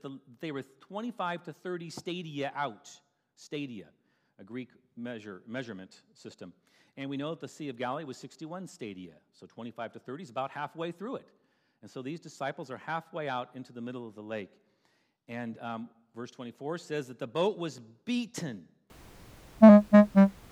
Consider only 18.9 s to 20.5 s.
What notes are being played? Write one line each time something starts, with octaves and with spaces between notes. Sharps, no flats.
A3
G#3
G#3
G3